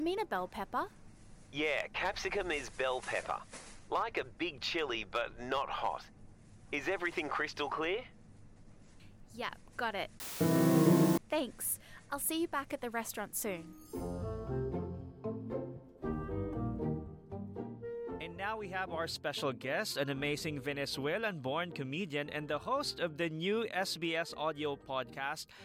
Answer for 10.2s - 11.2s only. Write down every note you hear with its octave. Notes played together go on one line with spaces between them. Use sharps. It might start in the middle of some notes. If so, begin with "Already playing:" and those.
C3 D#3 E3 F#3
F3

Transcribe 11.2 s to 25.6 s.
Thanks. I'll see you back at the restaurant soon. Now we have our special guest, an amazing Venezuelan born comedian and the host of the new SBS audio podcast,